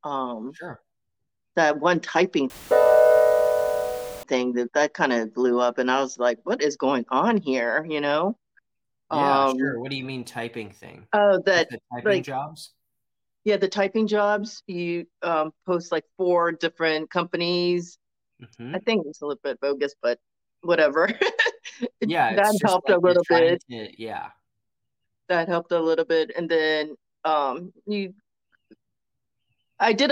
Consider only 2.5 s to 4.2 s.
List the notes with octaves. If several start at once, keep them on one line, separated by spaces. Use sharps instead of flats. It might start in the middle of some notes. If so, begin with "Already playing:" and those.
A4 B4 D5 D#5 F#5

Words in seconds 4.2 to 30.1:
thing that that kind of blew up and i was like what is going on here? You know? Yeah um, sure. What do you mean typing thing? Oh that the typing like, jobs? Yeah the typing jobs. You um, post like four different companies. Mm-hmm. i think it's a little bit bogus but whatever. Yeah that helped like a little bit. to, yeah. That helped a little bit and then um you i did